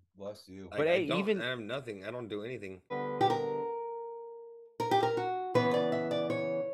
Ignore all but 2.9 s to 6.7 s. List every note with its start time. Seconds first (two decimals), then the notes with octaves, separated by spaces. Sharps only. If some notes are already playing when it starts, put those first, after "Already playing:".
Already playing: D2 D3 G3 B3 B4
3.21 G4
3.30 A#4
4.80 A#4
4.91 G4
5.03 A#4
5.17 F#4
5.54 C#3 E3 B3 E4 B4
5.74 D5
5.92 E5
6.11 D5
6.30 C#5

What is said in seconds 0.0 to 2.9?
Bless you. Like, But I hey, don't- even- I have nothing. I don't do anything.